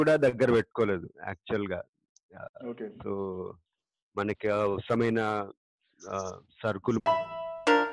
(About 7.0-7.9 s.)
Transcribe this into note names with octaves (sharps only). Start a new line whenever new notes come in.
E5 B5
F3 D4 A#4